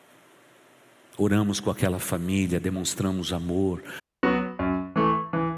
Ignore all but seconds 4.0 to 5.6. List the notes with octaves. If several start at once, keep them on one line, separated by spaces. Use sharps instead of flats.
F#3 B3 F#4
F#2
E3 A3
E3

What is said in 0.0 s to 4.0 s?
Oramos com aquela família, demonstramos amor,